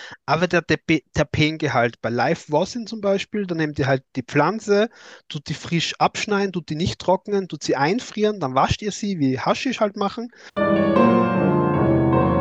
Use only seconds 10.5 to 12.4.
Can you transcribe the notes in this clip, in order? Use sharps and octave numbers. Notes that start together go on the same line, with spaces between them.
G2 E3 G#3 D5
C#5
A#2 F#3 A#3 C5
F#2 D3 F3 G#3
E2 C3 E3 G#3 C#5
E2 C#3 F#3 A#3 C5
C#5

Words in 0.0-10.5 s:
Aber der Terpe- Terpengehalt bei Live Rosin zum Beispiel, da nehmt ihr halt die Pflanze, tut die frisch abschneiden, tut die nicht trocknen, tut sie einfrieren, dann wascht ihr sie, wie Haschisch halt machen,